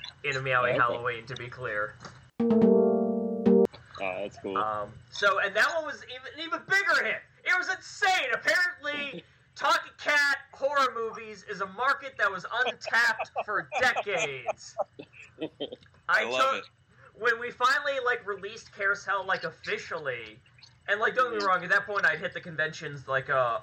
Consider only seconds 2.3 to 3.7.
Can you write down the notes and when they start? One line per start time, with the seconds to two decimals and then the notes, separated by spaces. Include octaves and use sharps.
2.40 A#3
2.50 A3
2.62 G3 A#3
3.46 G3 A#3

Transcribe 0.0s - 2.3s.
in a Meowie Okay. Halloween, to be clear.